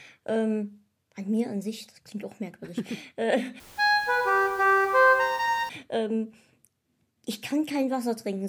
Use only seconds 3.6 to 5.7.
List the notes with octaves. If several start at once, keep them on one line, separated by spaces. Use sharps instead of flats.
G#5
B4
G4
G4
C5
A#5
A#5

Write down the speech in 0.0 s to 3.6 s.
Ähm, an mir an sich, das klingt auch merkwürdig. äh,